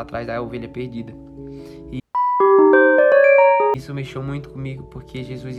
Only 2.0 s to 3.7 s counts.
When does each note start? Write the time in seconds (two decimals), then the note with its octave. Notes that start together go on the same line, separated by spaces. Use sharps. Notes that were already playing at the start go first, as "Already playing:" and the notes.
2.15 B5
2.40 G4
2.58 D#4
2.73 C5
2.98 D5
3.12 C#5
3.24 D7
3.38 A#5
3.60 G#4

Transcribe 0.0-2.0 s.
trás da ovelha perdida. E